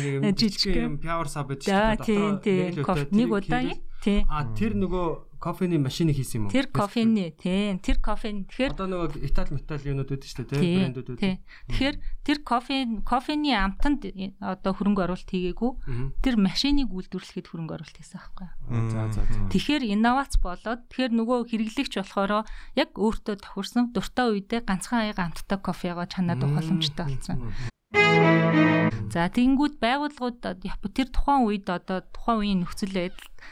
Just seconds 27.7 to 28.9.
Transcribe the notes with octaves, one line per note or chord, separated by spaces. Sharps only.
A2 E3 G#4
E4
D#4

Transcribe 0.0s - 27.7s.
жижиг юм power sub чинь дотроо нэг удаа тий. А тэр нөгөө кофений машиныг хийсэн юм уу? Тэр кофений тийм тэр кофе тэгэхээр одоо нөгөө Итали метал юмнууд үүдэн шүү дээ тийм брэндүүд үүдэн. Тэгэхээр тэр кофе кофений амтанд одоо хөрөнгө оруулалт хийгээгүй. Тэр машиныг үйлдвэрлэхэд хөрөнгө оруулалт хийсэн байхгүй. За за за. Тэгэхээр инновац болоод тэгэхээр нөгөө хэрэглэгч болохоор яг өөртөө тохирсон дуртай үедээ ганцхан аяга амттай кофегаа чанаад уух боломжтой болсон.